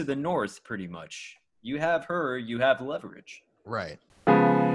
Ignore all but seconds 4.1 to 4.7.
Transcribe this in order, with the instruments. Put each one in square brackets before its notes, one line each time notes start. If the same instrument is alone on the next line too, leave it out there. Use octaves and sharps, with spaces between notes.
[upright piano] C#3 F3 G#3 B3